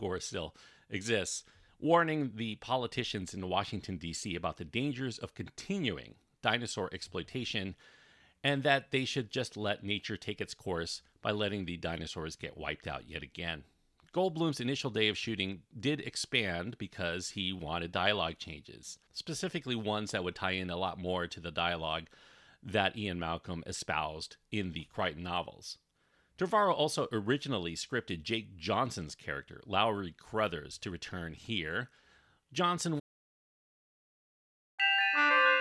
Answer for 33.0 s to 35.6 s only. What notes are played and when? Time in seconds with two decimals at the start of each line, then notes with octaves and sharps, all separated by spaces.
34.80 G5 B6 E7 F7
34.98 A6 D#7
35.15 D4 D6
35.30 C5
35.46 F#6